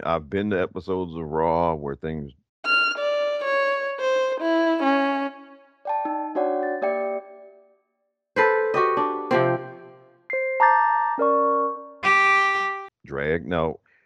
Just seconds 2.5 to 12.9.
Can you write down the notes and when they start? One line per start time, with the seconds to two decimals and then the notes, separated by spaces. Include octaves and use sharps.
2.66 F6
2.99 D5
3.44 C#5
4.00 C5
4.40 E4
4.83 C#4
5.85 D5 G5 A5
6.05 D#4
6.35 D4 F#4 C#5 D5 F#5 G5
6.63 A6
6.82 A#3 G4 D5 E5 G5 C#7
8.36 A4 B4 C5
8.74 F#4 G4 D#5
8.97 D4
9.31 C3 F3 C4
10.30 C5 C7
10.60 A5 A#5 D6 G6 A6
11.18 C#4 A#4 D5 C#6
12.03 G4